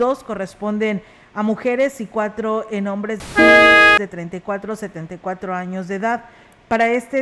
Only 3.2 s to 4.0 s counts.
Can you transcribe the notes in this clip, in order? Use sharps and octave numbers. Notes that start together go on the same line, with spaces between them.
A#3 E4 G#4 A#4 D#5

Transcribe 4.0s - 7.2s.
de 34 a 74 años de edad. Para este